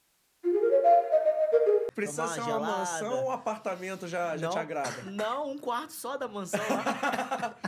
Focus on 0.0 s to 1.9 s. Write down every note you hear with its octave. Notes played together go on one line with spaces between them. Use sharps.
F4
G#4
A#4
C#5
F5
D#5
D#5
D#5
A#4
G#4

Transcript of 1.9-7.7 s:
Precisa tomar ser uma uma gelada. mansão ou um apartamento já, já não, te agrada? Não, um quarto só da mansão lá.